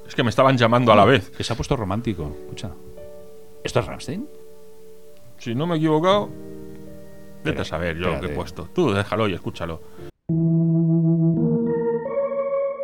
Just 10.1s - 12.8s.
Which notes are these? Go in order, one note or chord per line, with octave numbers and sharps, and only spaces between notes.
E3
A#3
A#4
C#5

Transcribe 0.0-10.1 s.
Es que me estaban llamando a la vez. Que se ha puesto romántico. Escucha. ¿Esto es Ramstein? Si no me he equivocado, vete a saber yo lo que he puesto. Tú déjalo y escúchalo.